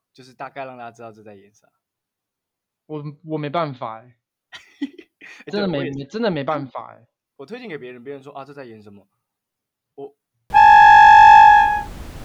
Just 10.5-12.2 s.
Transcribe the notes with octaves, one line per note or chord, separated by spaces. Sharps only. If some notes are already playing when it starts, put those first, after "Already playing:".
G#5 A5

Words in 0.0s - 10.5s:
就是大概让大家知道这在演啥。我我没办法、 哎，诶真的没没真的没办法、哎，我推荐给别人，别人说啊这在演什么，我